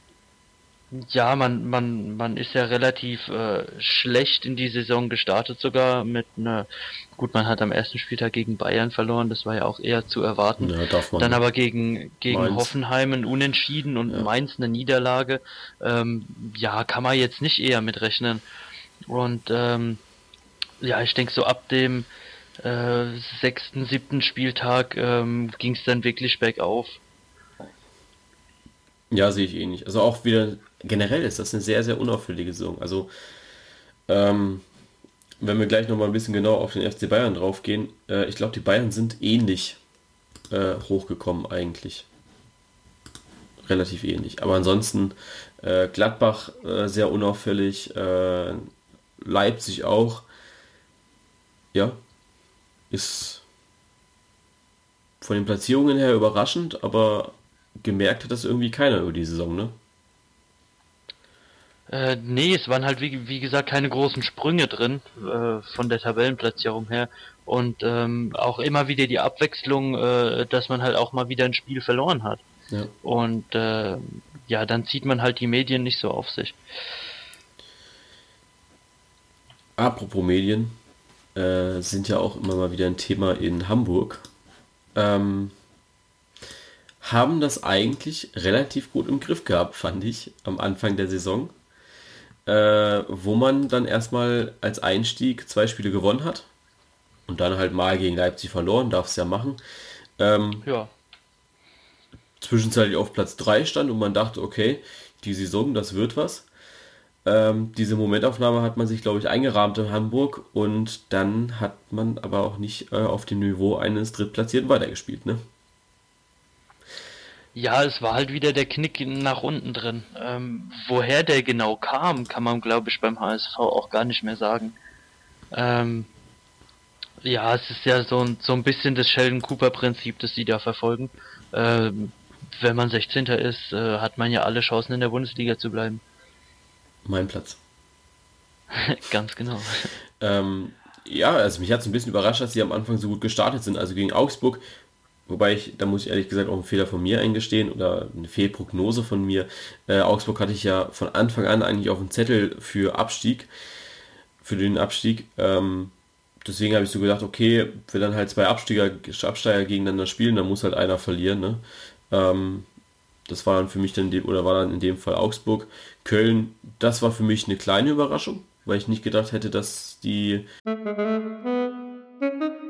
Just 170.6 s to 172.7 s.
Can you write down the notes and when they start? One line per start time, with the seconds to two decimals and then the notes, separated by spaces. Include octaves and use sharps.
170.66 A3
170.85 G#3
170.97 G#3
171.05 A3
171.43 B3
172.22 C#4
172.40 D#4